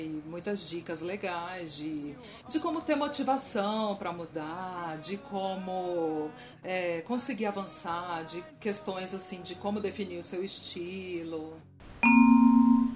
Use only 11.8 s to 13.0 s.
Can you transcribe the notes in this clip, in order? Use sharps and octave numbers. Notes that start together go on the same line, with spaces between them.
A#3 C4